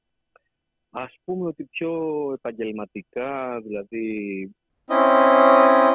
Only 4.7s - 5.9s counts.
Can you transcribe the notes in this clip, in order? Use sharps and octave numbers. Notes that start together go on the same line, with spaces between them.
C4 C#4 E4 D#5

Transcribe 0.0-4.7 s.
Ας πούμε ότι πιο επαγγελματικά, δηλαδή